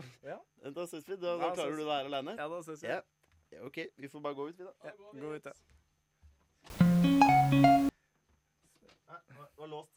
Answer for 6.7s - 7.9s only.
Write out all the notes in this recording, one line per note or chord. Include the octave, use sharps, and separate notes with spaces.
F3
C#4
G#5
C#3 F#5
C#4
F5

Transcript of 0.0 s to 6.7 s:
Ja. da ses vi. Da, da klarer du det her alene? Ja, da ses vi. Ja. Ja, OK, vi får bare gå ut, vi, da. Ja, gå ut, ja.